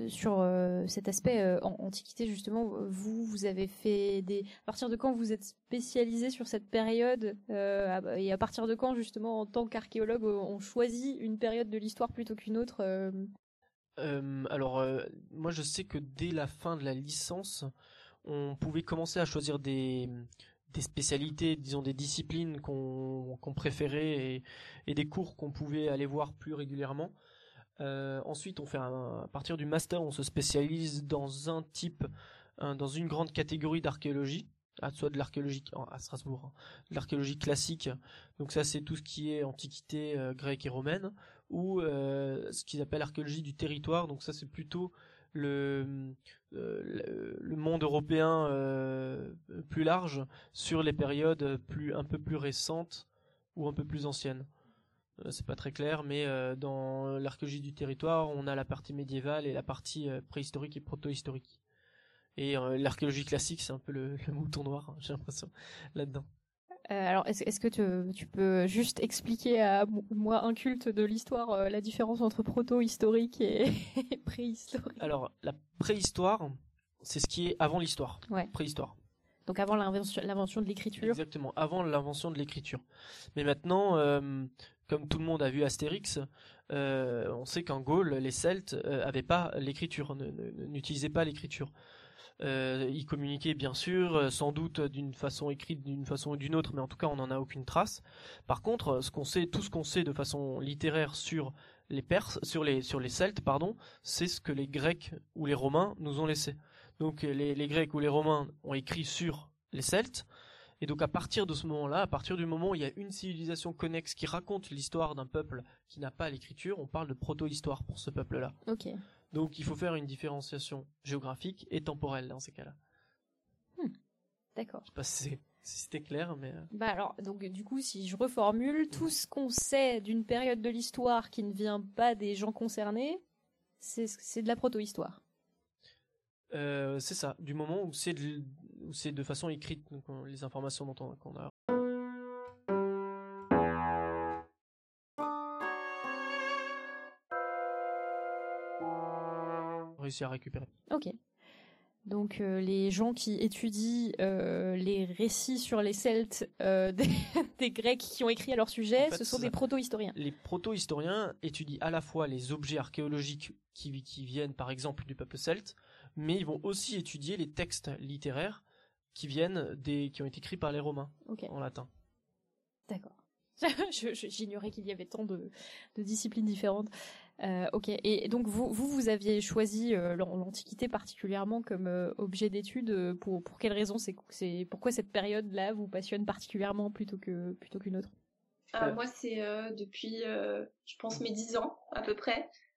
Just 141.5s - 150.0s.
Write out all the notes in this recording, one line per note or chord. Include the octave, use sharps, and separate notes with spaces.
B3
G3
E2
D4 D6 D#6
F#4 C#5 A#5 C6 G#6
C4
F4 B4 C5 D#5 F5 B5 E6 G6
E3 E4 G5 G#5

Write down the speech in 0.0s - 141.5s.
sur cet aspect en antiquité justement, vous vous avez fait des à partir de quand vous êtes spécialisé sur cette période et à partir de quand justement en tant qu'archéologue on choisit une période de l'histoire plutôt qu'une autre euh, alors, euh, moi, je sais que dès la fin de la licence, on pouvait commencer à choisir des spécialités, disons des disciplines qu'on préférait et, des cours qu'on pouvait aller voir plus régulièrement. Euh, ensuite, on fait à partir du master, on se spécialise dans un type, dans une grande catégorie d'archéologie, à soit de l'archéologie à Strasbourg, hein, de l'archéologie classique. Donc ça, c'est tout ce qui est antiquité euh, grecque et romaine, ou euh, ce qu'ils appellent archéologie du territoire. Donc ça, c'est plutôt le, euh, le monde européen euh, plus large sur les périodes plus un peu plus récentes ou un peu plus anciennes. C'est pas très clair, mais dans l'archéologie du territoire, on a la partie médiévale et la partie préhistorique et protohistorique. Et euh, l'archéologie classique, c'est un peu le, le mouton noir, hein, j'ai l'impression, là-dedans. Euh, alors, est-ce que tu, tu peux juste expliquer à moi, un culte de l'histoire, euh, la différence entre proto-historique et, et préhistorique? Alors, la préhistoire, c'est ce qui est avant l'histoire. Ouais. Préhistoire. Donc avant l'invention de l'écriture? Exactement, avant l'invention de l'écriture. Mais maintenant, euh, comme tout le monde a vu Astérix, on sait qu'en Gaule, les Celtes euh, avaient pas l'écriture, n'utilisaient pas l'écriture. Euh, ils communiquaient bien sûr, euh, sans doute d'une façon écrite, d'une façon ou d'une autre, mais en tout cas on n'en a aucune trace. Par contre, ce qu'on sait, tout ce qu'on sait de façon littéraire sur les Perses, sur les sur les Celtes, pardon, c'est ce que les Grecs ou les Romains nous ont laissé. Donc les, les Grecs ou les Romains ont écrit sur les Celtes, et donc à partir de ce moment-là, à partir du moment où il y a une civilisation connexe qui raconte l'histoire d'un peuple qui n'a pas l'écriture, on parle de proto-histoire pour ce peuple-là. Ok. Donc il faut faire une différenciation géographique et temporelle dans ces cas-là. D'accord. Je sais pas si c'était clair, mais euh, Bah alors, donc du coup, si je reformule, tout ce qu'on sait d'une période de l'histoire qui ne vient pas des gens concernés, c'est de la proto-histoire. euh, c'est ça. Du moment où c'est de, façon écrite, donc euh, les informations dont on, qu'on a